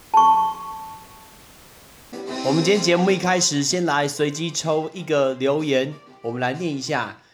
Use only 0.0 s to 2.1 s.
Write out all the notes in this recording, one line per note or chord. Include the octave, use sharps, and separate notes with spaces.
A5 C#6